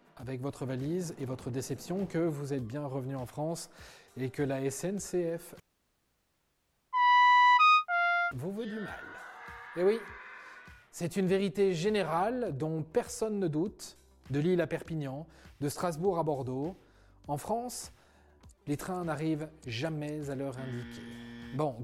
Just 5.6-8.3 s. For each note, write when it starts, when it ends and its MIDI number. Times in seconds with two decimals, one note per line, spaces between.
6.95 7.55 83
7.59 7.78 87
7.90 8.29 77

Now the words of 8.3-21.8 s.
vous veut du mal. Et oui, c'est une vérité générale dont personne ne doute, de Lille à Perpignan, de Strasbourg à Bordeaux. En France, les trains n'arrivent jamais à l'heure indiquée. Bon,